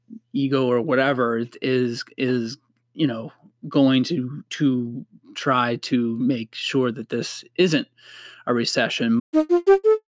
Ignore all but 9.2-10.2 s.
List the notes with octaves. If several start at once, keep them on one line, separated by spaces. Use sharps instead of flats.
D#4
F4
G4
A4